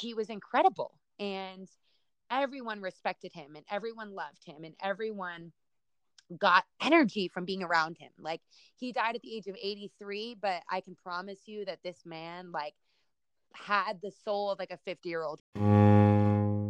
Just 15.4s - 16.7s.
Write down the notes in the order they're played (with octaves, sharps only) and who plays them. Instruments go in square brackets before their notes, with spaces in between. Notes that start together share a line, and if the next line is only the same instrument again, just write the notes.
[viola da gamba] G#2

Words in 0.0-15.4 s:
He was incredible. And everyone respected him and everyone loved him and everyone got energy from being around him. Like he died at the age of 83, but I can promise you that this man, like, had the soul of like a 50 year old.